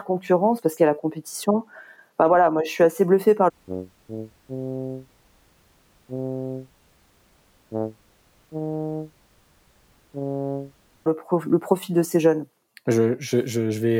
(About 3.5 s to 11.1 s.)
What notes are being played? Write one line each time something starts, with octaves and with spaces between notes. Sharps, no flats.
F#2
A2
C3
C3
A2
D#3
C#3